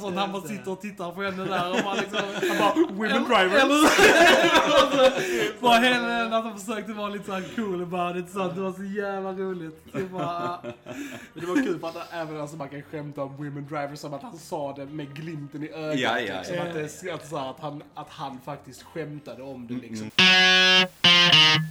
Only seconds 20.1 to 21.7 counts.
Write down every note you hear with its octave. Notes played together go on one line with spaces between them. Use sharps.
F#3
F3
D#3